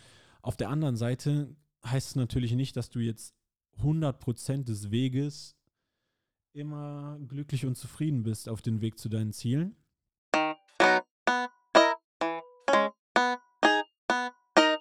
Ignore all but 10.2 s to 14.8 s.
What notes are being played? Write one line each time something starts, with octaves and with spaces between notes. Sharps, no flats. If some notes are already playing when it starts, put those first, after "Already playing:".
D#3
F#3 B3 D#4
B3
E4 A#4 D#5
E3
C#4
G#3
B3
D#4 G#4
B3
D#4 A#4 D#5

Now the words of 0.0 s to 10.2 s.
Auf der anderen Seite heißt es natürlich nicht, dass du jetzt 100% des Weges immer glücklich und zufrieden bist auf dem Weg zu deinen Zielen.